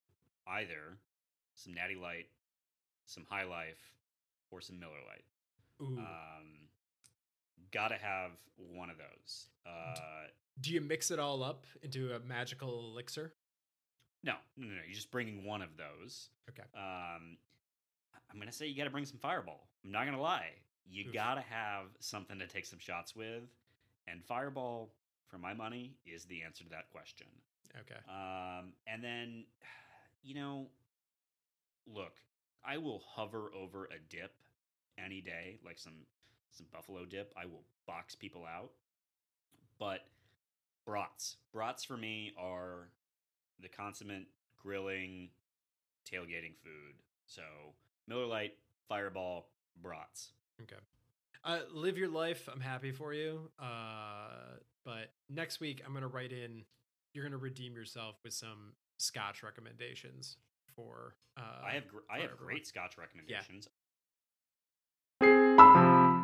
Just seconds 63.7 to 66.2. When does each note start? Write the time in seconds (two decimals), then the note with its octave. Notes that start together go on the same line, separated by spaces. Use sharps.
65.21 C4 G#4 C7
65.58 B5 E6
65.75 C3 F3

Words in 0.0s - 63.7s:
either some Natty Light, some High Life, or some Miller Lite. Ooh. Um, gotta have one of those. Uh, do you mix it all up into a magical elixir? No, no, no, no. You're just bringing one of those. Okay. Um, I'm gonna say you gotta bring some Fireball. I'm not gonna lie. You Oof. gotta have something to take some shots with, and Fireball, for my money, is the answer to that question. Okay. Um, and then, you know, look, I will hover over a dip any day, like some some buffalo dip. I will box people out. But brats, brats for me are the consummate grilling, tailgating food. So Miller Lite, Fireball, brats. Okay. Uh, live your life. I'm happy for you. Uh, but next week, I'm going to write in, you're going to redeem yourself with some scotch recommendations for. Uh, I have gr- I have everyone. great Scotch recommendations.